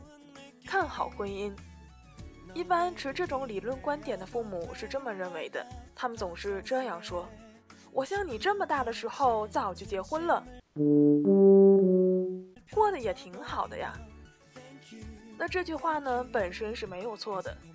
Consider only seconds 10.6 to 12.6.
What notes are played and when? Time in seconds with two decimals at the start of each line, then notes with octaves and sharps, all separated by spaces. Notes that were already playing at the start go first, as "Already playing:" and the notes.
10.78 D3
11.26 G3
11.80 F#3